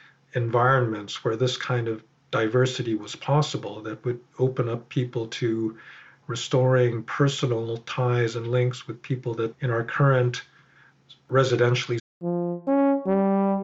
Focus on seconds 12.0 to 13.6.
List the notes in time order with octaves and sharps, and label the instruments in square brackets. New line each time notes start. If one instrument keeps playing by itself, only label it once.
[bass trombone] F3
C#4
G3